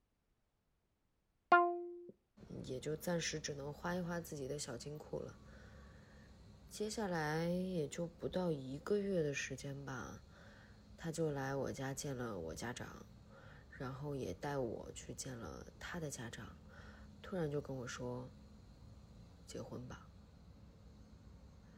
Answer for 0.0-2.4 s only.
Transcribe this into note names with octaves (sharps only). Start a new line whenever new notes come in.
F4